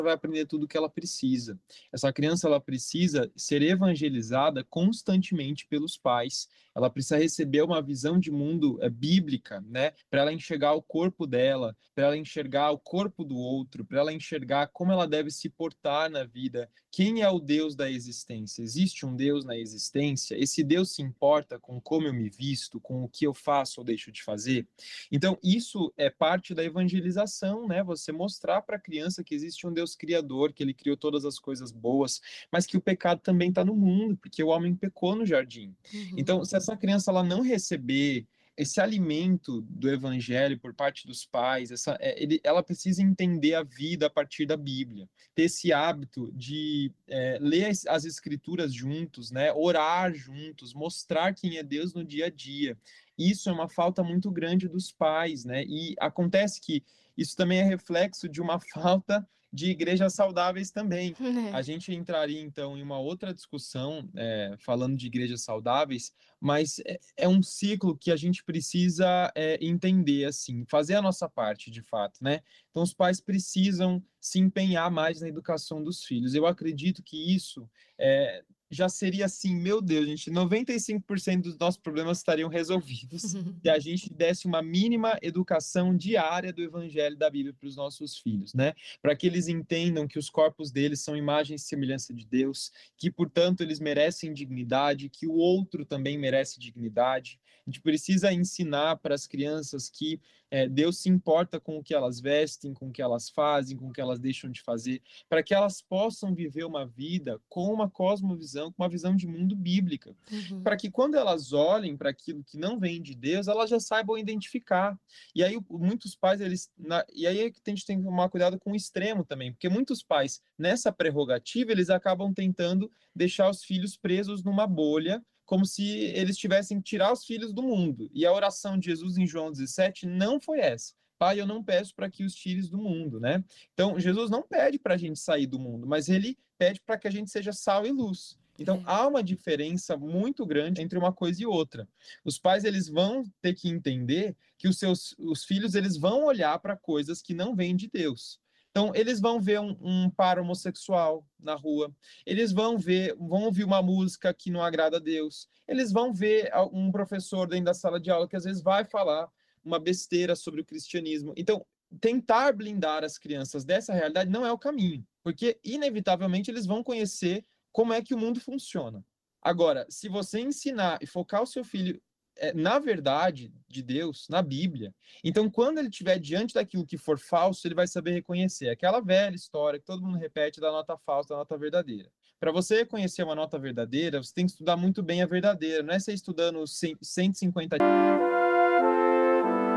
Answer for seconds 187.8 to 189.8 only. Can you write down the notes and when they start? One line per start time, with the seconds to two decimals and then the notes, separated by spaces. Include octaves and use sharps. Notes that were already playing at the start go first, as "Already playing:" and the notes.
Already playing: G3 D4 F4
188.18 F4 B4 F5
188.80 C4 F4 A4 C5
189.42 G3 B3 E4 A4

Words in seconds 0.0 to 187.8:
vai aprender tudo o que ela precisa. Essa criança ela precisa ser evangelizada constantemente pelos pais. Ela precisa receber uma visão de mundo é, bíblica, né? Para ela enxergar o corpo dela, para ela enxergar o corpo do outro, para ela enxergar como ela deve se portar na vida. Quem é o Deus da existência? Existe um Deus na existência? Esse Deus se importa com como eu me visto, com o que eu faço ou deixo de fazer? Então, isso é parte parte da evangelização, né? Você mostrar para a criança que existe um Deus criador, que ele criou todas as coisas boas, mas que o pecado também está no mundo, porque o homem pecou no jardim. Uhum. Então, se essa criança ela não receber esse alimento do evangelho por parte dos pais, essa, é, ele, ela precisa entender a vida a partir da Bíblia, ter esse hábito de é, ler as, as, escrituras juntos, né, orar juntos, mostrar quem é Deus no dia a dia. Isso é uma falta muito grande dos pais, né? E acontece que isso também é reflexo de uma falta de igrejas saudáveis também. É. A gente entraria então em uma outra discussão é, falando de igrejas saudáveis, mas é, é, um ciclo que a gente precisa é, entender assim, fazer a nossa parte de fato, né? Então os pais precisam se empenhar mais na educação dos filhos. Eu acredito que isso é, já seria assim, meu Deus, gente, 95% dos nossos problemas estariam resolvidos se a gente desse uma mínima educação diária do evangelho da Bíblia para os nossos filhos, né? Para que eles entendam que os corpos deles são imagem e semelhança de Deus, que, portanto, eles merecem dignidade, que o outro também merece dignidade. A gente precisa ensinar para as crianças que é, Deus se importa com o que elas vestem, com o que elas fazem, com o que elas deixam de fazer, para que elas possam viver uma vida com uma cosmovisão, com uma visão de mundo bíblica, uhum. para que quando elas olhem para aquilo que não vem de Deus, elas já saibam identificar. E aí muitos pais eles na, e aí a gente tem que tomar cuidado com o extremo também, porque muitos pais nessa prerrogativa eles acabam tentando deixar os filhos presos numa bolha como se eles tivessem que tirar os filhos do mundo. E a oração de Jesus em João 17 não foi essa. Pai, eu não peço para que os tires do mundo, né? Então, Jesus não pede para a gente sair do mundo, mas ele pede para que a gente seja sal e luz. Então, é. há uma diferença muito grande entre uma coisa e outra. Os pais, eles vão ter que entender que os seus os filhos, eles vão olhar para coisas que não vêm de Deus. Então, eles vão ver um, um par homossexual na rua, eles vão ver, vão ouvir uma música que não agrada a Deus, eles vão ver um professor dentro da sala de aula que às vezes vai falar uma besteira sobre o cristianismo. Então, tentar blindar as crianças dessa realidade não é o caminho, porque inevitavelmente eles vão conhecer como é que o mundo funciona. Agora, se você ensinar e focar o seu filho é, na verdade de Deus, na Bíblia. Então, quando ele estiver diante daquilo que for falso, ele vai saber reconhecer. Aquela velha história que todo mundo repete da nota falsa, da nota verdadeira. Para você reconhecer uma nota verdadeira, você tem que estudar muito bem a verdadeira, não é você estudando os 150